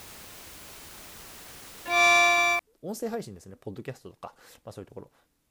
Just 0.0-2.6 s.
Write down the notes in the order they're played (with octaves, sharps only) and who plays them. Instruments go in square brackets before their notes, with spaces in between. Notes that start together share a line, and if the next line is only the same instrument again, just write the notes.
[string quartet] F4 D6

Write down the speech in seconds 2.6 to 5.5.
音声配信ですねポッドキャストとか、まあ、そういうところ。